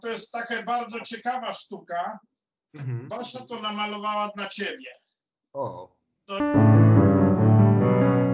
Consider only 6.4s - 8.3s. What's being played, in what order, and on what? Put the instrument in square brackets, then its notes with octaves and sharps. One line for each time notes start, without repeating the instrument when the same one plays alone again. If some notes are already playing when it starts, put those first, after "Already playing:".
Already playing: [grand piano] D4
[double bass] A2 [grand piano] C#3
[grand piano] E3
[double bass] G2 [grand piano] C#3
[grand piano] F#3
[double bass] A2 [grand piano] D3
[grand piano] G3
[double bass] B2 [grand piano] F#3
[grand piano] C#4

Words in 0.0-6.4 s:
To jest taka bardzo ciekawa sztuka. Mhm. Basia to namalowała dla ciebie. O, To